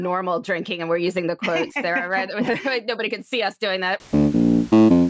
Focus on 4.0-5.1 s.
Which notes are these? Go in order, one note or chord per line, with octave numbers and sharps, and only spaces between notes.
D2
A#1
A2
F2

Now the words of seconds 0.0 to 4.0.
normal drinking, and we're using the quotes there. Right? Nobody can see us doing that.